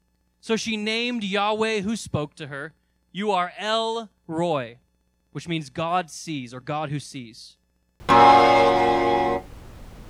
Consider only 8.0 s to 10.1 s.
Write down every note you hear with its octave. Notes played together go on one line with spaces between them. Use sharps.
F#2 A#2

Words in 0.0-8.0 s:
So she named Yahweh who spoke to her, You are El Roi, which means God sees, or God who sees.